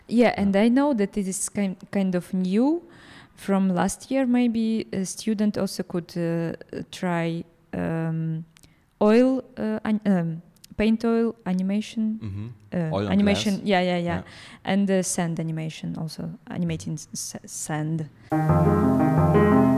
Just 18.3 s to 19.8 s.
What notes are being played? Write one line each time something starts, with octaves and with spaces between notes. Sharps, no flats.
D#3
F2
G#3
C3
D#3
F2
G#3
C3